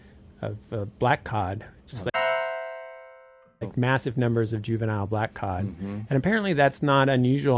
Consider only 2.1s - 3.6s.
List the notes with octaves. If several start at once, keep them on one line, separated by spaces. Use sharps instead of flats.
C5 E5 F#5 A#5 B5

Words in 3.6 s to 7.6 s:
like massive numbers of juvenile black cod. Mm-hmm. And apparently, that's not unusual.